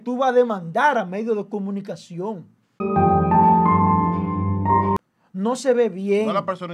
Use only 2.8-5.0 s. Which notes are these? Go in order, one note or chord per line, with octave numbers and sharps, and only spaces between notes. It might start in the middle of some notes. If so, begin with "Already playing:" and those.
Already playing: G3 A3 D#6
F2 G5
A3 A5
G2 C6
G2
G2
A#5
G3 C6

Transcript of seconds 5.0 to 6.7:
No se ve bien. No es la persona